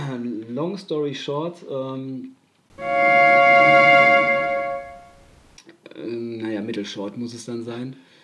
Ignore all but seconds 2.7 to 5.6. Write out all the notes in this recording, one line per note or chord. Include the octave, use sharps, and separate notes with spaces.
C#5 F5